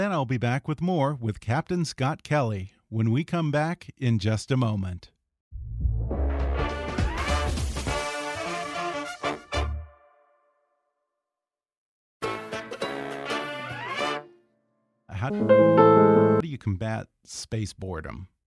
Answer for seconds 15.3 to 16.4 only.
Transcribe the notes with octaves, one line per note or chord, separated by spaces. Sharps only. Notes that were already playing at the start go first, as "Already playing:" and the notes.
Already playing: G#3
A2
C5
E3
A2 A4
G#3
A2